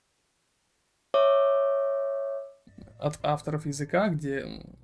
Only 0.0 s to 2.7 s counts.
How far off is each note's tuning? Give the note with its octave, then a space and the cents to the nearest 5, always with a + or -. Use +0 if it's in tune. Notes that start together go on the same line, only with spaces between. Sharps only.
C#5 -10 E5 +0 D6 +15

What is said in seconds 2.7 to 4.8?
от авторов языка, где